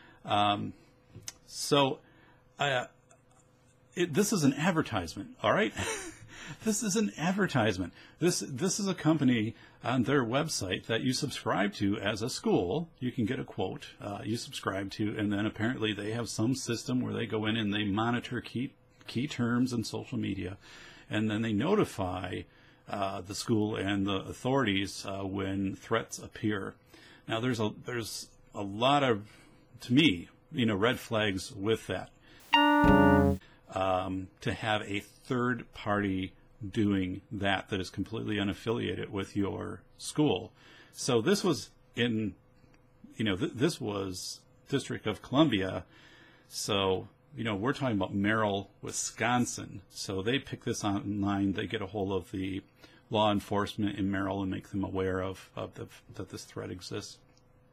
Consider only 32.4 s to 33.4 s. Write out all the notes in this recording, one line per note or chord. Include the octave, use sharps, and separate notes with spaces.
D4 A#5
F2 C#3 G3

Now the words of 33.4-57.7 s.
Um, to have a third party doing that that is completely unaffiliated with your school. So this was in, you know, th- this was District of Columbia. So, you know, we're talking about Merrill, Wisconsin. So they pick this online. They get a hold of the law enforcement in Merrill and make them aware of, of the, that this threat exists.